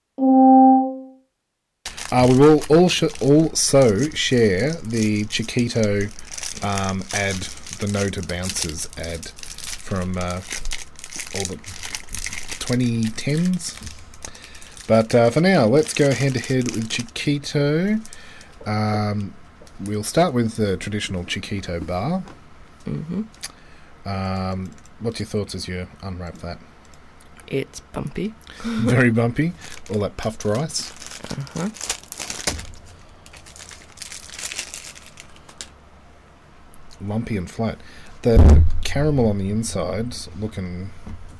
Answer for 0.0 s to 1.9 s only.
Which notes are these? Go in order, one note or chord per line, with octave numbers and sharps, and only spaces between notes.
C4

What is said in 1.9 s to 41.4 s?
Uh, we will all sh- also share the Chokito um, ad, the No to Bouncers ad from all the 2010s. But uh, for now, let's go head to head with Chokito. Um, we'll start with the traditional Chokito bar. Mm-hmm. Um, what's your thoughts as you unwrap that? It's bumpy. Very bumpy. All that puffed rice. Uh-huh. lumpy and flat. The caramel on the inside's looking.